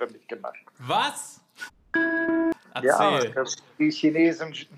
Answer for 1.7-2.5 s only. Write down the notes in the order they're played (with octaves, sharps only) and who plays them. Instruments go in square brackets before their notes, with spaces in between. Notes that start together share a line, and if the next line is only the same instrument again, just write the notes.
[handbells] E4 G#6
E4